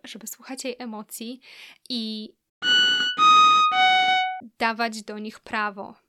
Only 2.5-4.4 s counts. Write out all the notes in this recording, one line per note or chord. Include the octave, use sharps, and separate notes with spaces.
F#6
D#6
F#5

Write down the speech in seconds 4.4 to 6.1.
dawać do nich prawo.